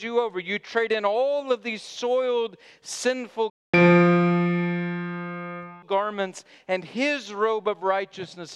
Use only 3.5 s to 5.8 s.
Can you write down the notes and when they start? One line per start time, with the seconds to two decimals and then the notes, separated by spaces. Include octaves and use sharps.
3.73 F3 D7